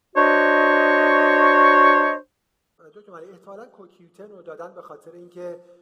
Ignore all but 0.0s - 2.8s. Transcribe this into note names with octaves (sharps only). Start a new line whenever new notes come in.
D4 F#4 C5 C#5 D#5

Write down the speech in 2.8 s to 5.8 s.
دکتر مری احتمالاً کوکیوتن رو دادن به خاطر اینکه